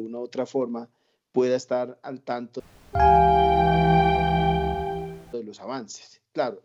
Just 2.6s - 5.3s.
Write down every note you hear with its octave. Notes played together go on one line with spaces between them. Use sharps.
C#2 E3 G4 F5 G5 G#5